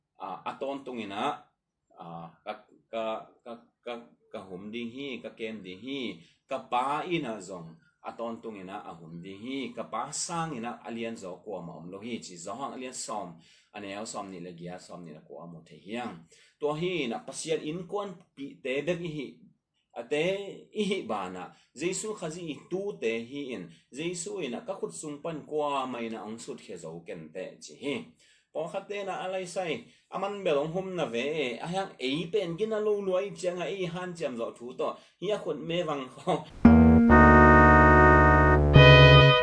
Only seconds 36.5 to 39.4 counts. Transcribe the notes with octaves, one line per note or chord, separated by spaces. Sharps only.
E2 A#3
D2 D#4 F#4
C#3 B4 D#5